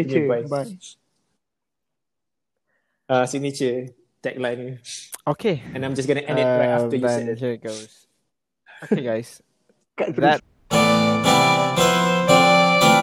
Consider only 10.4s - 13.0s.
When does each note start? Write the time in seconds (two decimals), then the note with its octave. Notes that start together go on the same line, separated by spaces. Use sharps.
10.71 A2 E3 B3 D5
11.23 C3 E3 G3 B3 E4 D5
11.76 F3 B3 E4 B4 C5
12.28 D3 F3 C4 D5
12.81 E3 A3 C4 F4 B4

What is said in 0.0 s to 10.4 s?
punya signature. bye. Bye. Uh, signature tagline. Okay. And I'm just gonna end it right Um, after you then said it. Here it goes. Okay, guys. Cut That